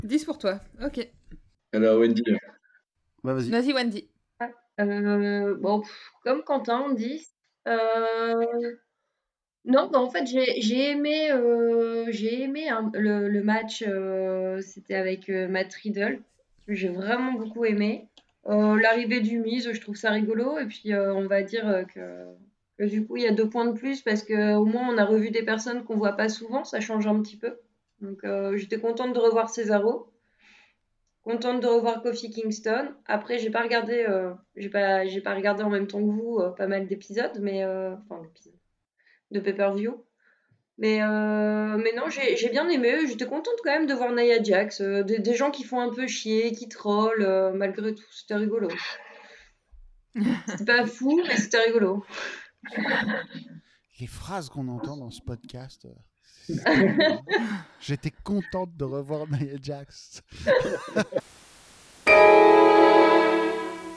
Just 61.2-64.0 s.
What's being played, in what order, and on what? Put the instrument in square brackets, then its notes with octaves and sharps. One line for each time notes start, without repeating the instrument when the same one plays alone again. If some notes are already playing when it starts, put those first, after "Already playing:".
[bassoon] A2 [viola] F#3 E4 [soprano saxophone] G#4 [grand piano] D#5 D7